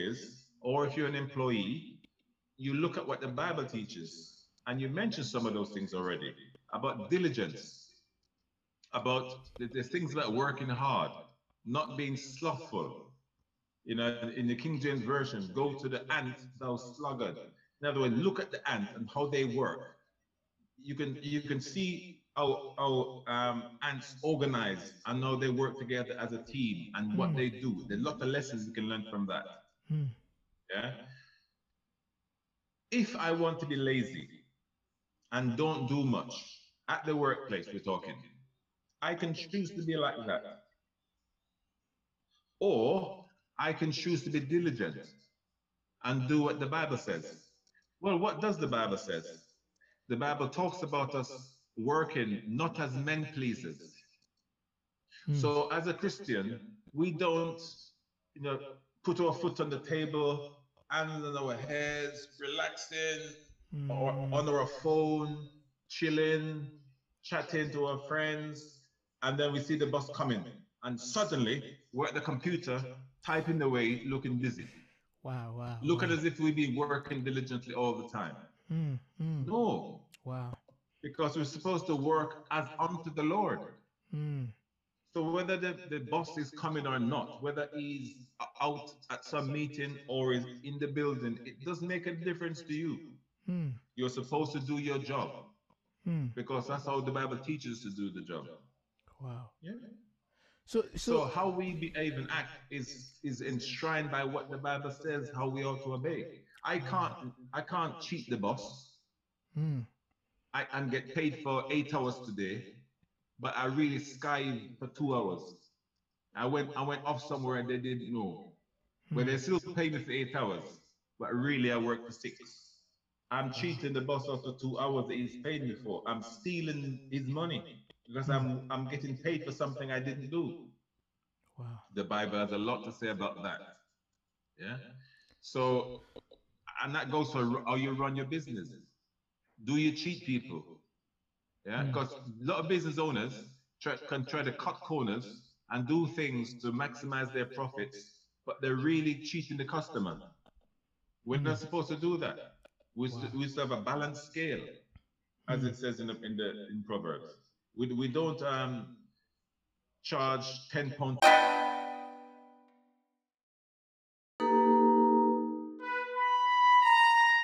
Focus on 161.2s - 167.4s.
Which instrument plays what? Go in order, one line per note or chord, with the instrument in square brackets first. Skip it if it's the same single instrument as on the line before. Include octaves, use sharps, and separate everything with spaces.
[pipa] B3 D4 D#5 G5
[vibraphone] A#3 D#4 G4 A4 B4 A#5
[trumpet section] B4
B5
A#5